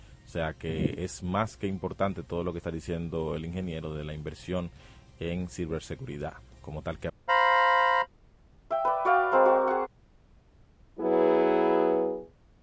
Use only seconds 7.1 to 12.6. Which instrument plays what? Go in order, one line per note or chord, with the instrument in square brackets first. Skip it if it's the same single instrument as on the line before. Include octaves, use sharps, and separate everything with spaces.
[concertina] C5 F5 A#5 B5
[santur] E5 G5
B4 D5
F#4 D5 F5 G5
G#3 C4 A#4 F5
F#4
G#4 F#5
[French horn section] F#3 B3 E4 G#4 B4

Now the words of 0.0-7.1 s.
O sea que es más que importante todo lo que está diciendo el ingeniero de la inversión en ciberseguridad como tal que